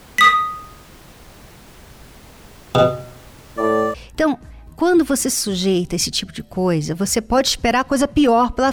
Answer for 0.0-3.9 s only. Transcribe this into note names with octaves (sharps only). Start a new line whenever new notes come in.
D#6 B6
B2
A2 D5